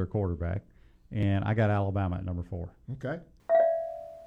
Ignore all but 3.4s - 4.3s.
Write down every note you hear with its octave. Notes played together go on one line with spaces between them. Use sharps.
E5
F5
D5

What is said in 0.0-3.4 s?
quarterback. And I got Alabama at number four. Okay.